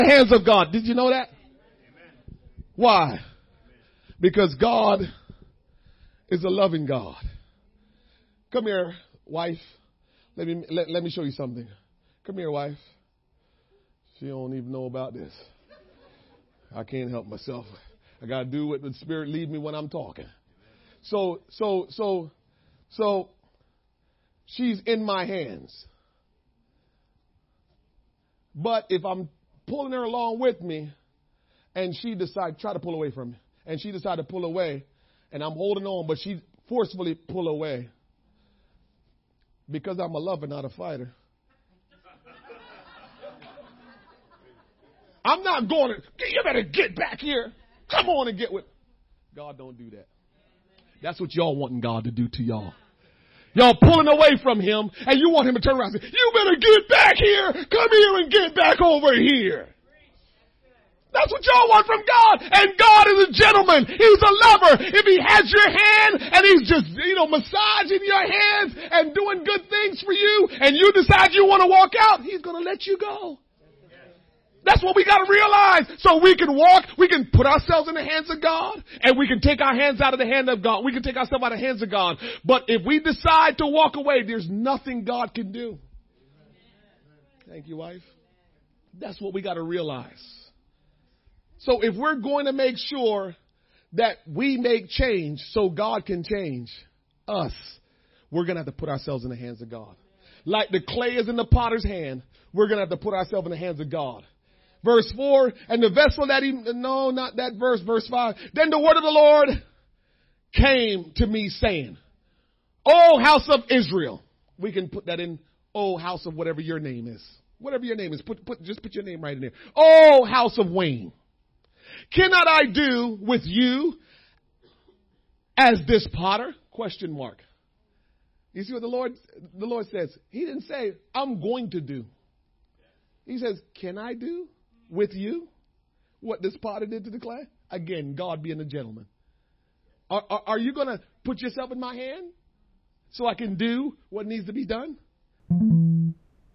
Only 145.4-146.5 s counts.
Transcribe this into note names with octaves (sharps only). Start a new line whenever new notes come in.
F3
A3
E3